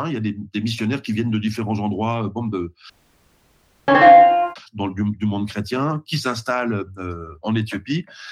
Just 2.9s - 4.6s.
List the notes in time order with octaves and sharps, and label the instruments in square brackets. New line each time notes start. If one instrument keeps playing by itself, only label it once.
[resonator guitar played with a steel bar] C#4
C4
F4